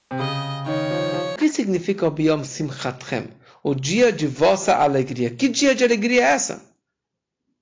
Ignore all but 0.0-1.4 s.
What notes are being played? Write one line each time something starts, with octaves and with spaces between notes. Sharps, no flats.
C3
C#3 D#5
D#3 C#5
F3
F3